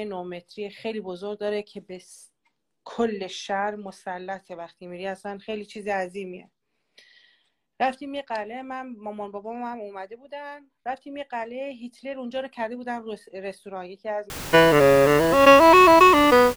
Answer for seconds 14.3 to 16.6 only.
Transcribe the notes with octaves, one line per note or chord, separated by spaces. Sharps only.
E3
D3
C#3
D3
E3
C#4
C#4
E4
F#4
E4
F#4
D4
B3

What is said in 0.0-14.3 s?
نومتری خیلی بزرگ داره که به کل شهر مسلطه وقتی میری. اصلا خیلی چیز عظیمیه. رفتیم یه قلعه من مامان بابام هم اومده بودن. رفتیم یه قلعه هیتلر اونجا رو کرده بودن رستوران. یکی از